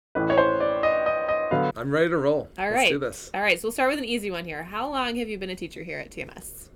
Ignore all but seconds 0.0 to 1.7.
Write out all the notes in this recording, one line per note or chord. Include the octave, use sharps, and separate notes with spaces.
A1 A2 E3 B4
C#5
C5
D5
D#5
D#5
D#5
D3 F#3 B3 F5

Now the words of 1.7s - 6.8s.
I'm ready to roll. All Let's right. do this. All right, so we'll start with an easy one here. How long have you been a teacher here at TMS?